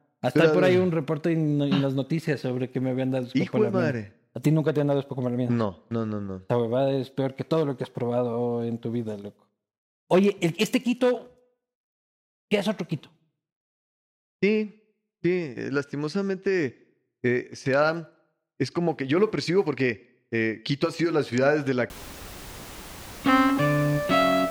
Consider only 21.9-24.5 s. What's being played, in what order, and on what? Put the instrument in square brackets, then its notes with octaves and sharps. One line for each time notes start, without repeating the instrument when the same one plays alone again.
[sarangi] C4 [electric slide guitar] C#4
[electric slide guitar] D3 [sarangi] D5
[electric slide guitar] F#3 C#4 F5 [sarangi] E5